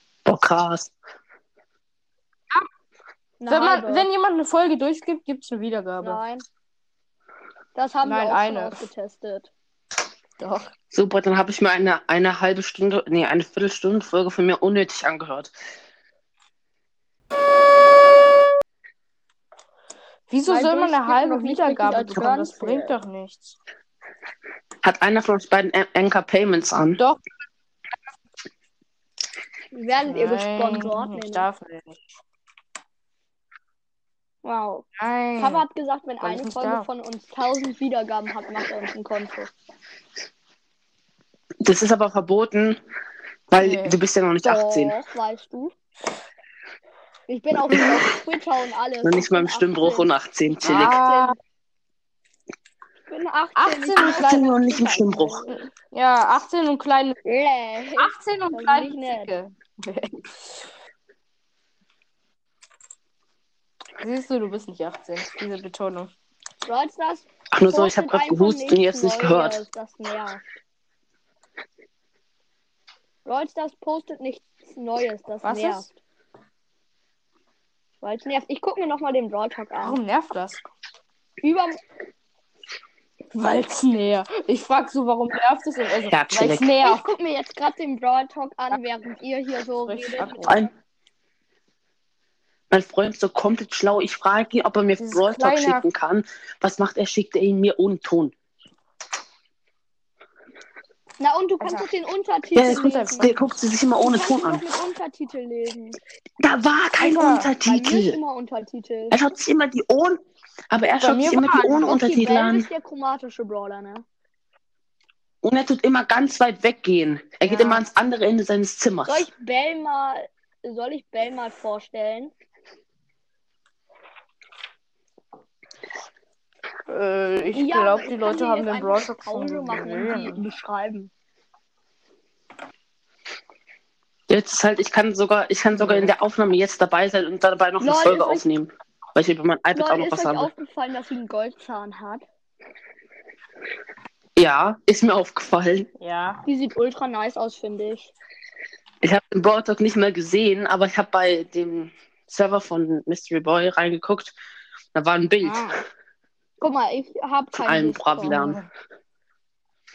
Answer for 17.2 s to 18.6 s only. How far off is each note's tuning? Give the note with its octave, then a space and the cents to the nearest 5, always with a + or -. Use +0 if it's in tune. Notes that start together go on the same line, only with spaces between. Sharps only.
C#5 +40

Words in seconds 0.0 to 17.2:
Boah, krass. Eine Wenn, man, halbe. wenn jemand eine Folge durchgibt, gibt es eine Wiedergabe. Nein. Das haben Nein, wir auch eine. schon ausgetestet. Doch. Super, dann habe ich mir eine, eine halbe Stunde, nee, eine Viertelstunde Folge von mir unnötig angehört.